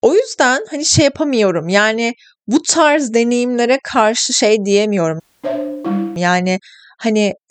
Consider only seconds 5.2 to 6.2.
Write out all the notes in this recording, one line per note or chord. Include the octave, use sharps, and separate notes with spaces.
D4 C5 C#5 E5
G3 E4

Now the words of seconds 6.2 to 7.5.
Yani hani